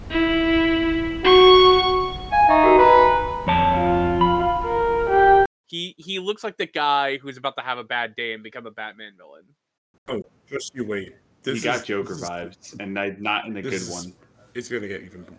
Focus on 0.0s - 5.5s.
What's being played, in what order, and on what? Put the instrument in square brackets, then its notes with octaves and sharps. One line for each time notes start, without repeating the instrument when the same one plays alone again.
[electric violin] E4
[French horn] F#4 [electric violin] C#6
[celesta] F5 [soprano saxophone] G#5
[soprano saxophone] D#4 [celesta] E5 C#6
[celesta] F#4 G4 A#4
[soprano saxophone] B4 [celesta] G#5 A#5
[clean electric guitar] F2 C#5 A5
[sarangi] F4
[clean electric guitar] B5
[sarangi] A#4
G4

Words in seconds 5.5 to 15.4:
he he looks like the guy who's about to have a bad day and become a Batman villain. Oh, just you wait. he got is- Joker this is- vibes, and I, not in the good is- one. It's gonna get even